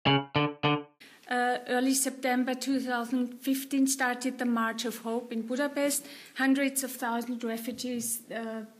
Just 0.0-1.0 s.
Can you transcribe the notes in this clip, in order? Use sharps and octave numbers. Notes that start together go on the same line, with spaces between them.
C#3
D3
D3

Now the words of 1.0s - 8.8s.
Uh, early September 2015 started the March of Hope in Budapest. Hundreds of thousands of refugees uh,